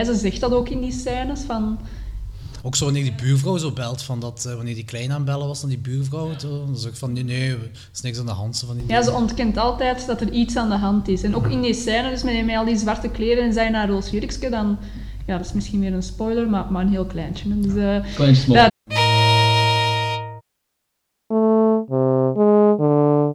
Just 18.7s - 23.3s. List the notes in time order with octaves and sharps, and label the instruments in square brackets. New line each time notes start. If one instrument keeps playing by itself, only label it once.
[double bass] A2 [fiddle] A#4 D#5
[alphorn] A3
C3
G#3
D3